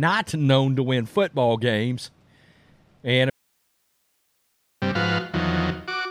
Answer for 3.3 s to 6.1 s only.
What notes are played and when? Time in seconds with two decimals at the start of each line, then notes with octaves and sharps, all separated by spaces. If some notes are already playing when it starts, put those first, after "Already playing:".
4.82 G2 C3 G3
4.95 G#2 F3 F#4 B4 F5
5.34 E2 D#3 F3 F#3
5.88 F#4 D6